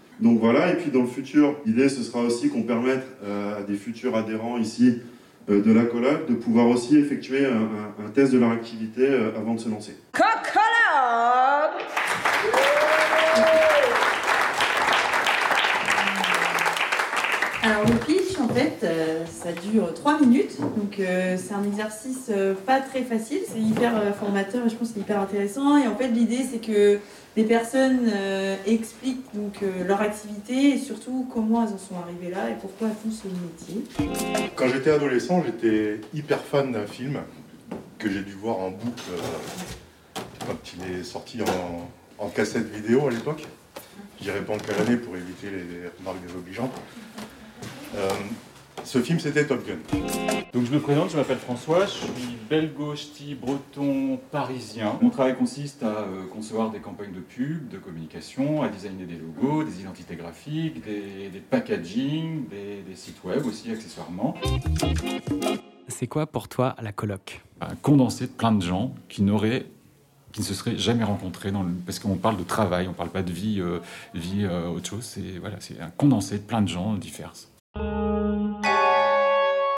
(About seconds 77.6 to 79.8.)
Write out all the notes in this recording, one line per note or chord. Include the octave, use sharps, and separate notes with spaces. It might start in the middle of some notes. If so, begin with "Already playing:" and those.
D2 G#3 A4
G4 C#5 D#5 F#5 G#5 A5 F#6 B6